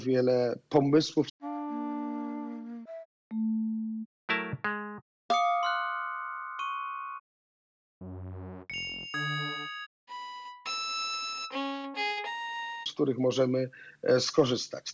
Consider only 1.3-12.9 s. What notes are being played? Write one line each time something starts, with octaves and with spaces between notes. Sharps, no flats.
D4 F5
A#3
E5
A3
F#3 A3 E4 A#4 A5
G#3
F5 D6 D#6 C#7
C6 F6 F#6
C#6 D#7
F#2
F1 C#7 F7
D3 D#6 G#6
B5
E6
C#4
G#4
A#5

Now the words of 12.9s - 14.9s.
z których możemy skorzystać.